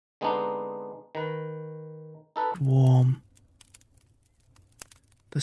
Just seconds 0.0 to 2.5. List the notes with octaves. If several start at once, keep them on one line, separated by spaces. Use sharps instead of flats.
D3 G#3 B3 C4 D4 D#4
D#3 B4
D#4 A4 B4